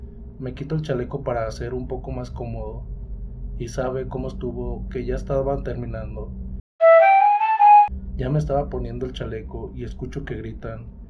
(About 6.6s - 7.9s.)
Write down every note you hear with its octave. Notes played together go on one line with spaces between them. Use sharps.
E5
G5
G#5
A5
G#5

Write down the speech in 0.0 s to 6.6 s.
me quito el chaleco para hacer un poco más cómodo, y sabe cómo estuvo que ya estaban terminando,